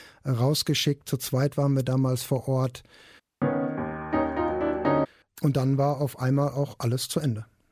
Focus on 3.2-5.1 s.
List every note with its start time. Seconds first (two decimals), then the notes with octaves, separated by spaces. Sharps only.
3.42 D#3 B3 C#4
3.77 D#2
4.13 D#2 C#4 D#4
4.36 D#4 F4
4.49 F#3
4.61 D4 E4
4.85 D3 C#4 D#4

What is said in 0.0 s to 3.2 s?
äh, rausgeschickt. Zu zweit waren wir damals vor Ort.